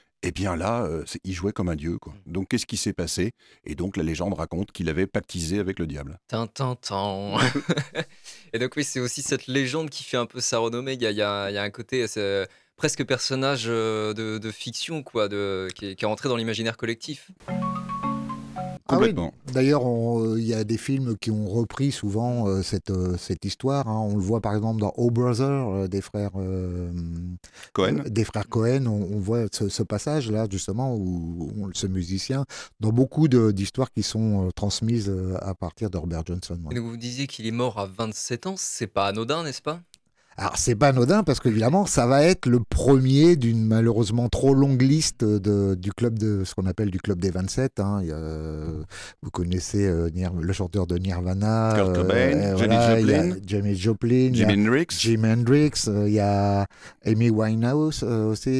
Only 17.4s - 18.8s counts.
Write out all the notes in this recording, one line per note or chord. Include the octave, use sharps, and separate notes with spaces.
C#3 F#3 A3
C#6
D#6
C#6
C#3 A3 C#4 C#6
C6
C#3 F#3 F#5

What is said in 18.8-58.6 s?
Ah oui. D'ailleurs, on- euh, il y a des films qui ont repris souvent euh, cette, euh, cette histoire. hein. On le voit par exemple dans Oh Brother euh, des frères euh, Cohen euh, des frères Cohen. On, on voit ce, ce passage là justement où, où ce musicien dans beaucoup d'histoires qui sont euh, transmises à partir de Robert Johnson. ouais. Et donc vous disiez qu'il est mort à 27 ans, c'est pas anodin, n'est-ce pas? Alors c'est pas anodin parce qu'évidemment ça va être le premier d'une malheureusement trop longue liste de, du club de ce qu'on appelle du club des 27. hein. Il y a, euh, vous connaissez euh, le chanteur de Nirvana, Kurt Cobain, euh, voilà, a Joplin. Janis Joplin, a Hendrix Jim Hendrix, euh, il y a Amy Winehouse euh, aussi.